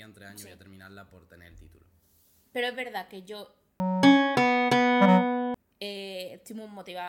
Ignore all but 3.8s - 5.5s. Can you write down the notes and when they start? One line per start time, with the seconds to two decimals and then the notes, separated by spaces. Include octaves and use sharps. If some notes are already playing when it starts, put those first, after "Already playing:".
Already playing: F#3
4.03 C#4
4.37 B3
4.71 B3
5.01 G3
5.07 F#3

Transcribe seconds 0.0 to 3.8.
quedan tres años, Sí. voy a terminarla por tener el título. Pero es verdad que yo